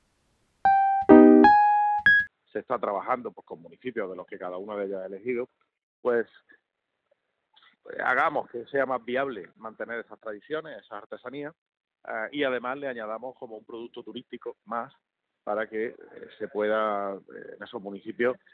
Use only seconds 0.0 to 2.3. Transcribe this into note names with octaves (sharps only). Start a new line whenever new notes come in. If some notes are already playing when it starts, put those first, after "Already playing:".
G5
B3 D#4 G4
G#5
G#6